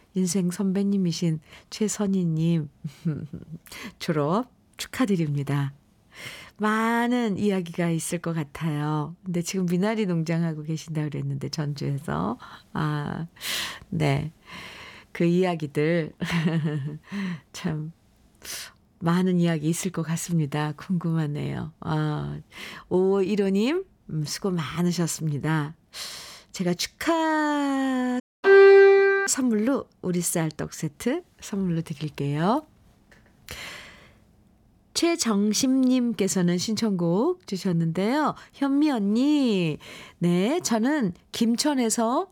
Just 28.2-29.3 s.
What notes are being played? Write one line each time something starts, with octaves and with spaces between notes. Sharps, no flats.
G4